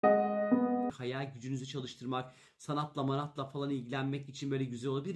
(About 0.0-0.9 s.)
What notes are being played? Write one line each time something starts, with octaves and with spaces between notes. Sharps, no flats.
G#3 D#5 F#5
B3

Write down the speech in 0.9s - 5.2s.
Hayal gücünüzü çalıştırmak, sanatla manatla falan ilgilenmek için böyle güzel olabilir.